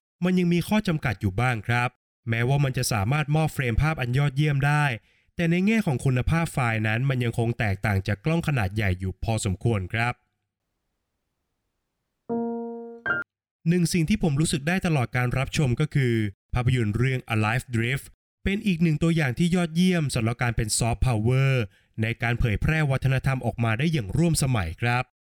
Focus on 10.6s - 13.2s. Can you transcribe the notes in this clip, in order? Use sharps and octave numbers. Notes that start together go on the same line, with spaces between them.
A#3
F6 G6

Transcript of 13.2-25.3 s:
หนึ่งสิ่งที่ผมรู้สึกได้ตลอดการรับชมก็คือ ภาพยนตร์เรื่อง Alive Drift เป็นอีกหนึ่งตัวอย่างที่ยอดเยี่ยมสำหรับการเป็นซอฟต์พาวเวอร์ในการเผยแพร่วัฒนธรรมออกมาได้อย่างร่วมสมัยครับ